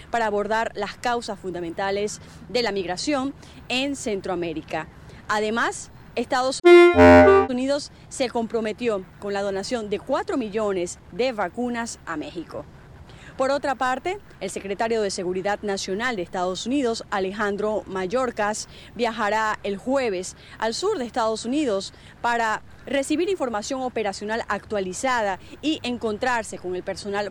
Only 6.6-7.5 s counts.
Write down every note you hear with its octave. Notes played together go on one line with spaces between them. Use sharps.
F4
F2
G4